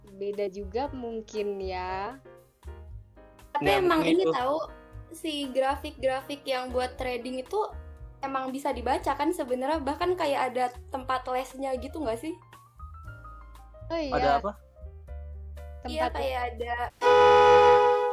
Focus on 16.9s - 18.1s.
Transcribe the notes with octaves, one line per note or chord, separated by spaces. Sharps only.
G#4 B4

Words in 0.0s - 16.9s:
beda juga mungkin ya. Tapi Nah, emang ini tahu si grafik-grafik yang buat trading itu emang bisa dibaca kan sebenarnya bahkan kayak ada tempat lesnya gitu nggak sih? Oh iya, ada apa Iya tempat kayak ada